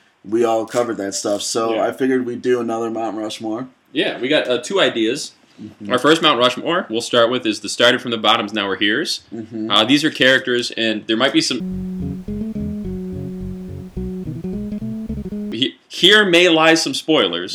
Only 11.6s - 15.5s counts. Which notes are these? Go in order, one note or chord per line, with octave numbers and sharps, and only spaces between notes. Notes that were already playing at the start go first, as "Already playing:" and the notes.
Already playing: F#3
F#1
E2 C#3
F#1 G#3
A3
E2 C#3 G#3
F#1 F#3
F#2 C#3
F#1
F#2 C#3
B1 F#3
B2 D#3
E3
F#3
B1 G#3
G#3
B2 A3
C#2 A3
G#3
F#3
G#3